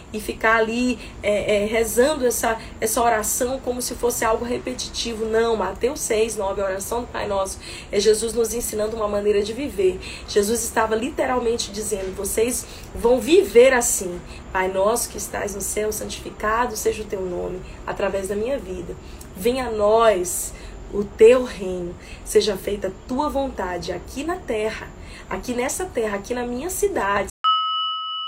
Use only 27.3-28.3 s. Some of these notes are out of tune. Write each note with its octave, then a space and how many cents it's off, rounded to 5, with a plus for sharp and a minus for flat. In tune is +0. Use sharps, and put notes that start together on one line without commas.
E6 -45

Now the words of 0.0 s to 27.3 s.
E ficar ali é, é, rezando essa, essa oração como se fosse algo repetitivo. Não, Mateus 6, 9, a oração do Pai Nosso, é Jesus nos ensinando uma maneira de viver. Jesus estava literalmente dizendo: vocês vão viver assim. Pai nosso que estás no céu, santificado seja o teu nome, através da minha vida. Venha a nós o teu reino, seja feita a tua vontade aqui na terra aqui nessa terra, aqui na minha cidade.